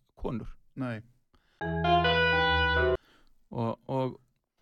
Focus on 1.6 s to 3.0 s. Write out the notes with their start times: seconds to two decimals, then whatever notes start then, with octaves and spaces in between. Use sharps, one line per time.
1.61 E2 E3 G#4
1.84 F4
2.04 B4
2.33 D#2
2.76 C3 F#4 G4